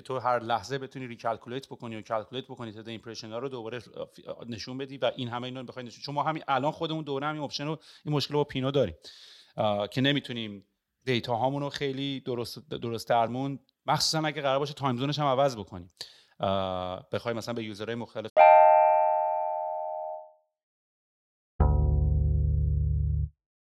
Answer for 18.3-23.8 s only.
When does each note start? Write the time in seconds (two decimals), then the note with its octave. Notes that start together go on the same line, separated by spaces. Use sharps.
18.37 D#5 F5 G5 A5
21.60 G#1 D2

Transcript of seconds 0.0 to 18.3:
تو هر لحظه بتونی recalculate بکنی و calculate بکنی تعداد impression ها رو دوباره نشون بدی و این همه اینا رو نشون چون ما همین الان خودمون دوره همین option رو این مشکل رو با پینو داریم. که نمی‌تونیم data هامون رو خیلی درست درست درمون مخصوصا اگه قرار باشه time zone ش هم عوض بکنیم. بخوای مثلا به user های مختلف